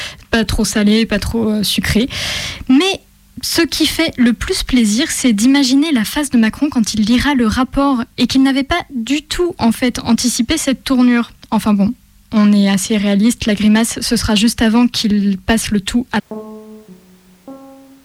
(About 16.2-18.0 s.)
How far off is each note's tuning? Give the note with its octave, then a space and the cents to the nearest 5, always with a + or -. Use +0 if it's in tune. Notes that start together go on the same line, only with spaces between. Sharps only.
A3 -35
F#3 -10
C#4 -45